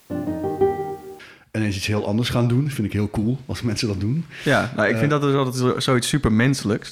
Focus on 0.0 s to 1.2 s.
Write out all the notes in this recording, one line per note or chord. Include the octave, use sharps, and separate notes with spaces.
C3 F3 D4
F2 D#4
D#3 G4
D#2 G4
D#3